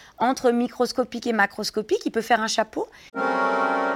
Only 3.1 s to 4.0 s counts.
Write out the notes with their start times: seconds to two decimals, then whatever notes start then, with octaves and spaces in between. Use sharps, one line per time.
3.15 F#3 G3 A3 C4 C#4 A#4